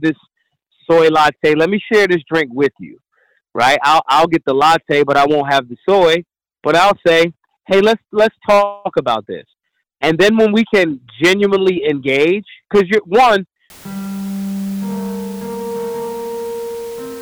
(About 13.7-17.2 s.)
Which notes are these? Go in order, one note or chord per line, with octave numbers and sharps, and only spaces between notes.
G3
A#3
A3
A#3
A3
A#3
C4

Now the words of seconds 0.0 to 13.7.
this soy latte. Let me share this drink with you, right? I'll I'll get the latte, but I won't have the soy. But I'll say, hey, let's let's talk about this. And then when we can genuinely engage, because you're one,